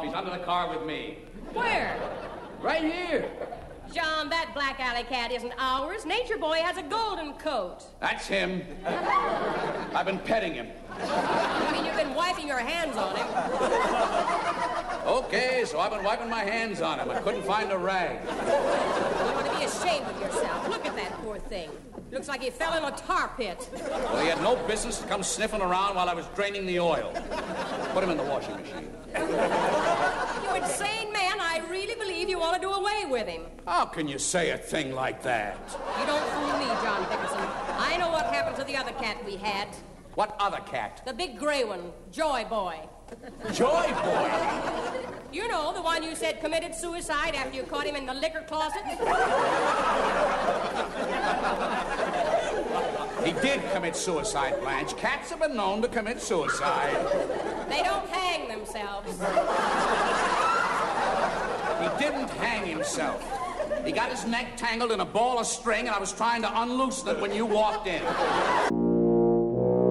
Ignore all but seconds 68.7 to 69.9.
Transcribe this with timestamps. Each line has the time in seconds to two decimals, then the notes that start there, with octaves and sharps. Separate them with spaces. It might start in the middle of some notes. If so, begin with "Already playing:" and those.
Already playing: A#1 A#2
69.52 B1 B2